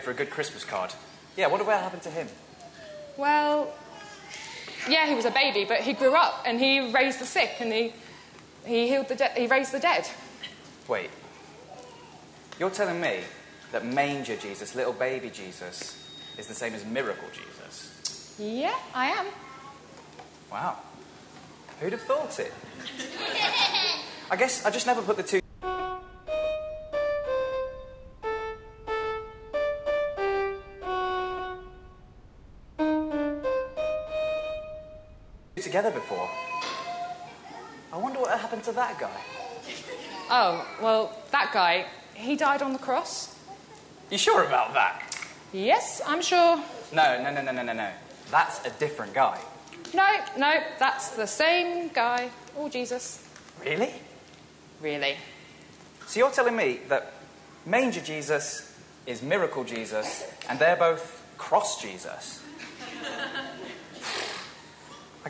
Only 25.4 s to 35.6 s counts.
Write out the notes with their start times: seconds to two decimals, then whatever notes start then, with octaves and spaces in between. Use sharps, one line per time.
25.63 F#4
26.28 D#5
26.93 D5
27.26 C5
28.24 A4
28.88 A4
29.54 D5
29.86 D5
30.18 G4
30.84 F#4
32.79 D#4
33.11 D4
33.44 C5
33.77 D#5
34.09 D#5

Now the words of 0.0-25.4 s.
for a good Christmas card. Yeah, what what happened to him? Well, yeah, he was a baby, but he grew up and he raised the sick and he, he healed the dead, he raised the dead. Wait. You're telling me that manger Jesus, little baby Jesus, is the same as miracle Jesus? Yeah, I am. Wow. Who'd have thought it? I guess I just never put the two